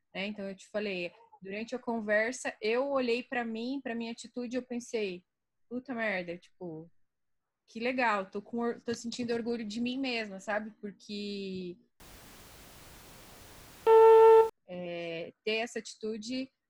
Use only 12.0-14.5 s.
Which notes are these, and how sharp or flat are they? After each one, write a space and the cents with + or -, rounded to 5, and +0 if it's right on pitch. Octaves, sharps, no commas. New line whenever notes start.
A4 +30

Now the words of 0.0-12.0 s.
Né? Então, eu te falei, durante a conversa, eu olhei para mim, para minha atitude, eu pensei, puta merda, tipo, que legal, tô, com, tô sentindo orgulho de mim mesma, sabe? Porque